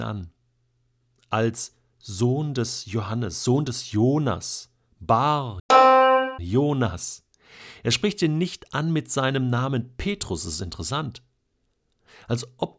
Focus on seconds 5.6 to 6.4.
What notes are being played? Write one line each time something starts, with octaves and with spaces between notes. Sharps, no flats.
C4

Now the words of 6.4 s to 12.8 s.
Jonas. Er spricht ihn nicht an mit seinem Namen Petrus, das ist interessant. Als ob